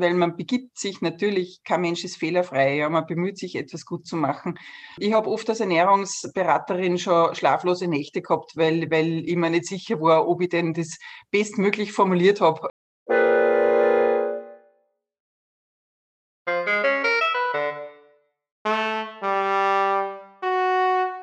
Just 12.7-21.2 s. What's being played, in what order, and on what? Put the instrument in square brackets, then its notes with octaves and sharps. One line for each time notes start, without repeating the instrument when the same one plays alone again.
[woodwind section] A#3 C4 F4 G#4 B4 D5
[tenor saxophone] F3
G#3
C#4
A#4
E5
B4
D3
[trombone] A3
G3
F#4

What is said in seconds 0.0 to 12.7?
weil man begibt sich natürlich, kein Mensch ist fehlerfrei, ja, man bemüht sich, etwas gut zu machen. Ich habe oft als Ernährungsberaterin schon schlaflose Nächte gehabt, weil, weil ich mir nicht sicher war, ob ich denn das bestmöglich formuliert habe.